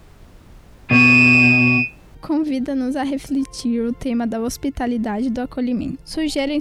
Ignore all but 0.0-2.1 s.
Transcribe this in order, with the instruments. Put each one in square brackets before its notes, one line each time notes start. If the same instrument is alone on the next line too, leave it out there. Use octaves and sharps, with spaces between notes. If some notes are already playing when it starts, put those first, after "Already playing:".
[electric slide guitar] B2 [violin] D#7 E7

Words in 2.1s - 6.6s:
convidam-nos a refletir o tema da hospitalidade e do acolhimento. Sugerem,